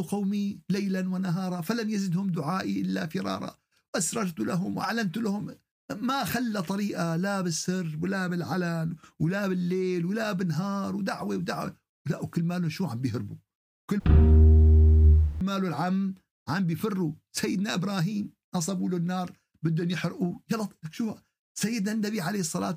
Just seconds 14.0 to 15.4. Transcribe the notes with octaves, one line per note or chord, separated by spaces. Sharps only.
D#2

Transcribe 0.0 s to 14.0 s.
قومي ليلا ونهارا فلم يزدهم دعائي إلا فرارا. أسررت لهم وأعلنت لهم ما خلى طريقة لا بالسر ولا بالعلن ولا بالليل ولا بالنهار ودعوة ودعوة. لا وكل ماله شو عم بيهربوا؟ كل